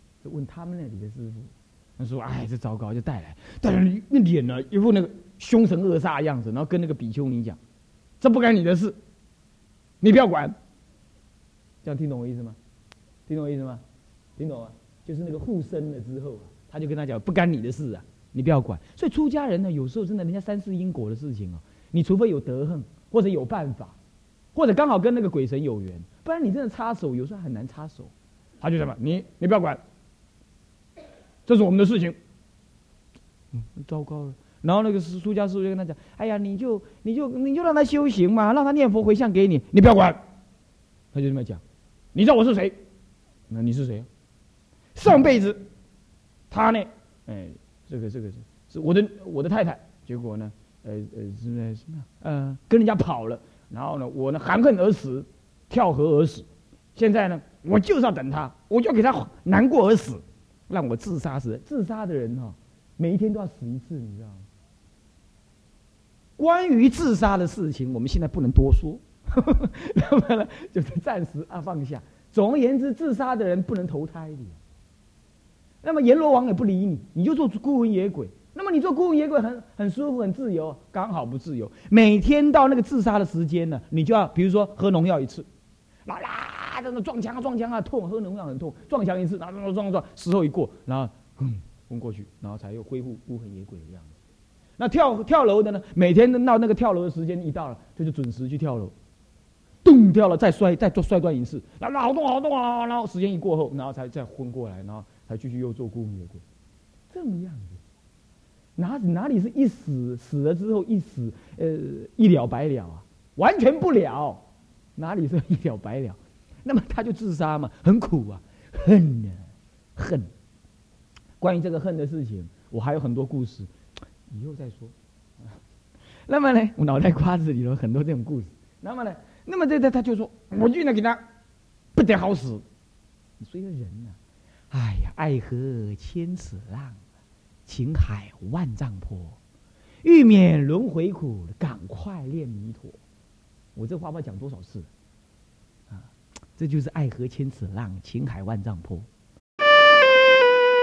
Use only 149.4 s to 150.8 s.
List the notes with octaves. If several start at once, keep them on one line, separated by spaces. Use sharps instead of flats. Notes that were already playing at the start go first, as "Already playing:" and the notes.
D5
C5
B4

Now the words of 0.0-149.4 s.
就问他们那里的师傅。他说：“哎，这糟糕，就带来，带来那脸呢，一副那个凶神恶煞的样子，然后跟那个比丘尼讲，这不干你的事，你不要管。这样听懂我意思吗？听懂我意思吗？听懂啊？就是那个护身了之后，他就跟他讲，不干你的事啊，你不要管。所以出家人呢，有时候真的，人家三世因果的事情哦，你除非有德行，或者有办法，或者刚好跟那个鬼神有缘，不然你真的插手，有时候很难插手。他就什么，你你不要管，这是我们的事情。嗯，糟糕了。然后那个出出家师傅就跟他讲：“哎呀，你就你就你就让他修行嘛，让他念佛回向给你，你不要管。”他就这么讲：“你知道我是谁？那你是谁？上辈子他呢？哎，这个这个是我的我的太太。结果呢，呃呃什么什么？呃，跟人家跑了。然后呢，我呢含恨而死，跳河而死。现在呢，我就是要等他，我就要给他难过而死，让我自杀死。自杀的人哈，每一天都要死一次，你知道吗？”关于自杀的事情，我们现在不能多说，那么呢，就是暂时啊放下。总而言之，自杀的人不能投胎的。那么阎罗王也不理你，你就做孤魂野鬼。那么你做孤魂野鬼很很舒服很自由，刚好不自由。每天到那个自杀的时间呢，你就要比如说喝农药一次，啦啦在那撞墙啊撞墙啊痛，喝农药很痛，撞墙一次，然后撞撞撞，时候一过，然后嗯昏过去，然后才又恢复孤魂野鬼的样子。那跳跳楼的呢？每天到那个跳楼的时间一到了，就就准时去跳楼，咚掉了，再摔，再做摔断一次，然后好痛好痛啊！然后时间一过后，然后才再昏过来，然后继续又做孤魂野鬼，这么样子，哪哪里是一死死了之后一死呃一了百了啊？完全不了，哪里是一了百了？那么他就自杀嘛，很苦啊，恨啊恨。关于这个恨的事情，我还有很多故事。以后再说。那么呢，我脑袋瓜子里头很多这种故事。那么呢，那么这这他就说，我就能给他不得好死。所以人呢，哎呀，爱河千尺浪，情海万丈坡。欲免轮回苦，赶快练弥陀。我这话不知道讲多少次啊！这就是爱河千尺浪，情海万丈坡